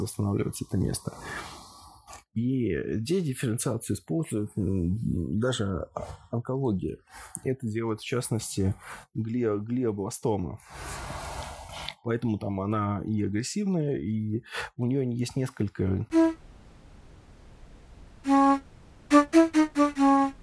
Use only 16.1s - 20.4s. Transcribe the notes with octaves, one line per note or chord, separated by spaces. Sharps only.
E4
C#4
D4
E4
D#4
D4
C#4